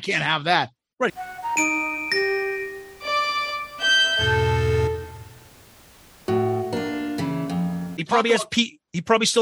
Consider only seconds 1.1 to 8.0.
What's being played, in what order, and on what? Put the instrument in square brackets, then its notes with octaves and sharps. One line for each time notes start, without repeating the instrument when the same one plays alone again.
[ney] F#5
A#5
[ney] D#4 [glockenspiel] D7 D#7
[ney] G4 [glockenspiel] A#6
[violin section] D5 D6
E5 G6
[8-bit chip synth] E2 G#2 B2 [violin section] A4
[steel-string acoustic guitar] A2 [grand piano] F#4
[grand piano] A#3 [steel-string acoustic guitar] D4 F4
[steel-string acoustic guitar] C#3 E3
F2